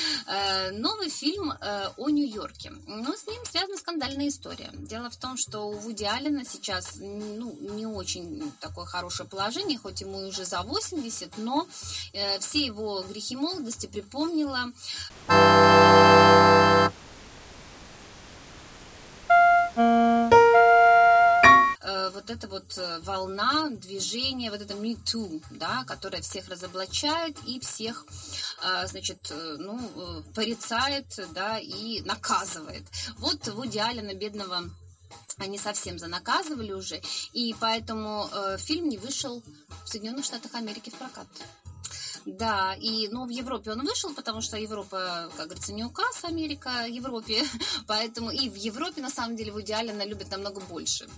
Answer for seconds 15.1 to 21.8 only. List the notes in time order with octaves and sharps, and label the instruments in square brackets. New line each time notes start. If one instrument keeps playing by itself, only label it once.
[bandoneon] G2 E3 A5 C6 E6 G6
[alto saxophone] F5
A#3
[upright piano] A#4
[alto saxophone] F5
[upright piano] C#6 A#6 D7